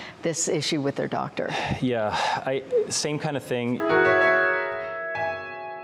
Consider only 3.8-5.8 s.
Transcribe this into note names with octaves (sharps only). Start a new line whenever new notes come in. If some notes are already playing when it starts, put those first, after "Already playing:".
Already playing: E4 G#4
F#4 A#4
C#5 E5
C#5 E5
E5 G#5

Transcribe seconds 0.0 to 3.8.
this issue with their doctor. Yeah, I, same kind of thing.